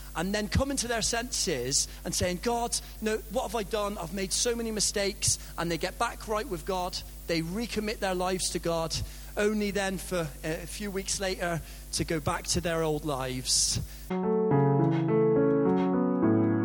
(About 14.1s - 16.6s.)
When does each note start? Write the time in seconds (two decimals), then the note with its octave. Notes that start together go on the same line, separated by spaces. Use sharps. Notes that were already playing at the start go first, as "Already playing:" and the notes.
Already playing: F#3
14.23 A3
14.51 C#3
14.79 E3
15.08 A3
15.36 C#4
15.65 F#3
15.93 B3
16.22 A2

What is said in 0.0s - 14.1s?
and then coming to their senses and saying, God, no, what have I done? I've made so many mistakes. And they get back right with God. They recommit their lives to God, only then for a few weeks later to go back to their old lives.